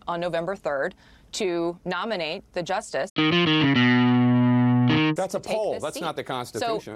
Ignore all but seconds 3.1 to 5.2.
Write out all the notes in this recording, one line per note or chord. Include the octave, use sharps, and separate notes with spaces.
D#3
F3
D#3
C#3
B2
D#3